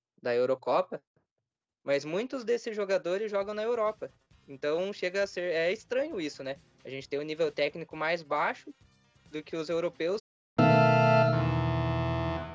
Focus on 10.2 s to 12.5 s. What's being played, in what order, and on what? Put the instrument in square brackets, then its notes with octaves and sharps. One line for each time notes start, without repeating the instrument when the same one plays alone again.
[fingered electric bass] B2 D#3 [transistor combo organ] A3 E5 F5
[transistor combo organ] E2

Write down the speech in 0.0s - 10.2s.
da Eurocopa, mas muitos desses jogadores jogam na Europa. Então chega a ser é estranho isso, né? A gente tem um nível técnico mais baixo do que os europeus,